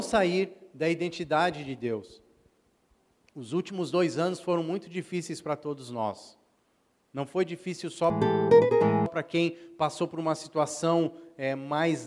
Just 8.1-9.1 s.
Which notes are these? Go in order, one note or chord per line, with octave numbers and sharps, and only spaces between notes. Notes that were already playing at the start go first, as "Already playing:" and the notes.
Already playing: A2 E3 G#3
G4 A4
A#4
B4
G#4 A#4
A2 E3 G#3